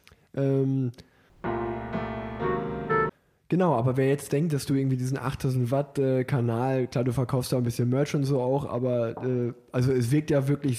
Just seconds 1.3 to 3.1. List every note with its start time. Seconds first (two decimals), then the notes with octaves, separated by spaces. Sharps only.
1.44 C2 A#2 A3 F4
1.93 C2 A#2 A3
2.40 C#2 C3 D#3 F#3 A#3 F#4
2.88 C3 D#3 F#3 A#3 A4